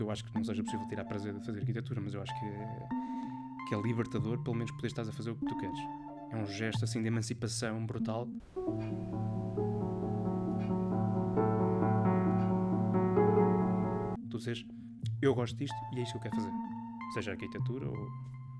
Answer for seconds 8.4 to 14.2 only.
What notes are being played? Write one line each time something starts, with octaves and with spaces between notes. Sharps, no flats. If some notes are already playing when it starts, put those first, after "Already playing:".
F#4
A2 E4
F#3
A2
F#3
A2 G#4
F#3
A2
F#3
A2
F#3
A2
F#3
A2 A4
F#3
A2
F#3
A2
F#3
A2
F#3
A2 G#4
A4
F#3 G#4
A2
F#3